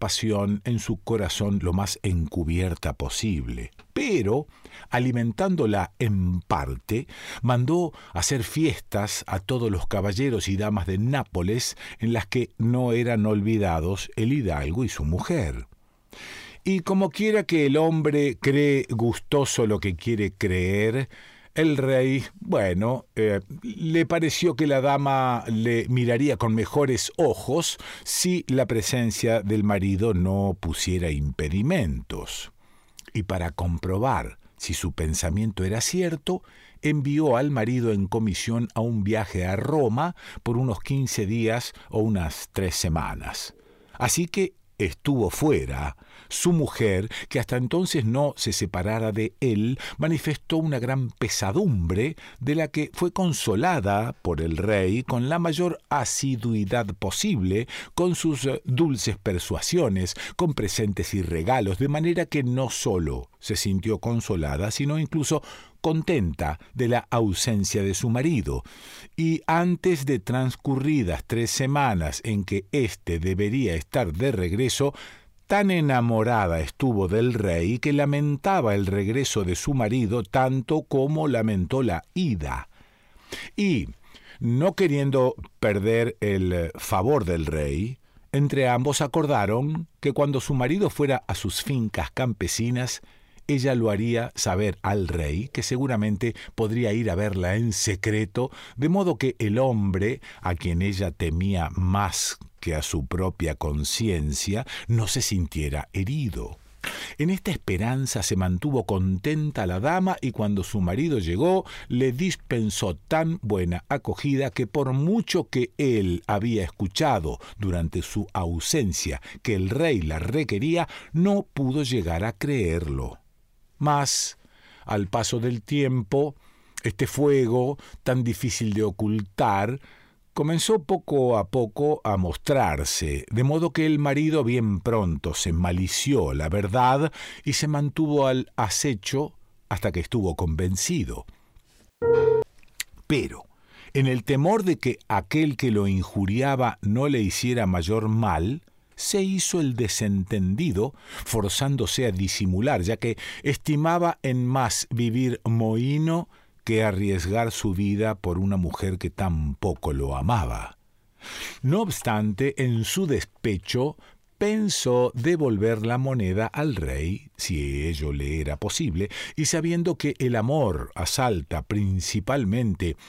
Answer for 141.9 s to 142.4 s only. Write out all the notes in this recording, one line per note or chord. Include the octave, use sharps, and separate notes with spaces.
C3 A#4
A4
A#4